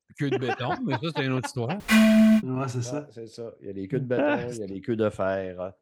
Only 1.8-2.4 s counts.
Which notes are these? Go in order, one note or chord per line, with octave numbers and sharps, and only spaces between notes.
A3